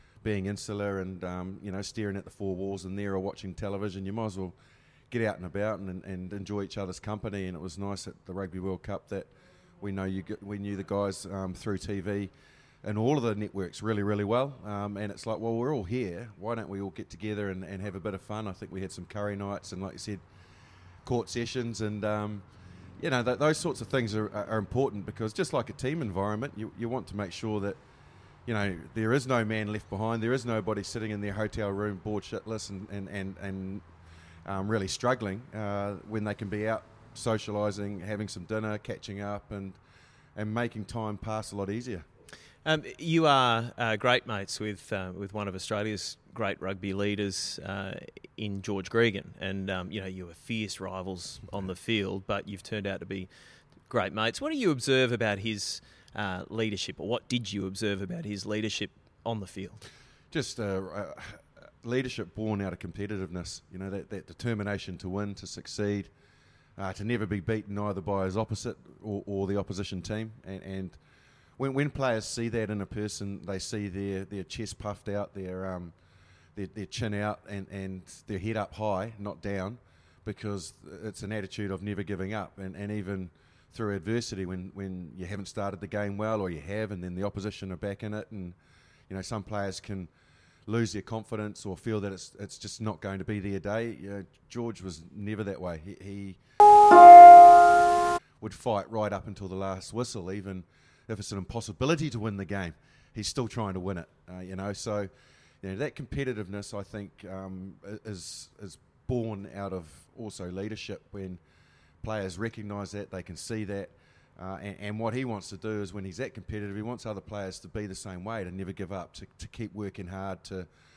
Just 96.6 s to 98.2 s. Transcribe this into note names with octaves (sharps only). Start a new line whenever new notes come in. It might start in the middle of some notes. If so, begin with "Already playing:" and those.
Already playing: G#4
F4